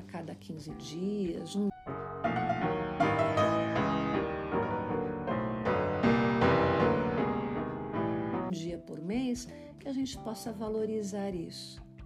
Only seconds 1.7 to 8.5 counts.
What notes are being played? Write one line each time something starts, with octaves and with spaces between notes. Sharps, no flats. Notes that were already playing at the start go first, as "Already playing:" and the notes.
Already playing: F#5
F#1 F#2 C#3
B1 A#2 F3 A3 F5
F#5
F5
D#2 D#3 F#3
A1 G2 D#3 F5
E5
A1 A2 E3 D#5
C#2 C#3 E3
D#2 D#3 G3
A1 G2 D#3 F#3 A#3 A#4
A#4
B4
D#2 D3 F#3 A#3
B1 A2 F#3 A3 C5
G1 F2 D3 F#3 B4
C2 A#2 G3 A#3
F#1 F2 C3 E3 G3 B4
D2 D3 F#3 A#3 B4
C#2 B2 G3 A#3 G#4
E2 C3 D#3 G#3
B1 A2 E3 G3
B2 F#3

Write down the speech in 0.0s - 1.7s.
a cada 15 dias, um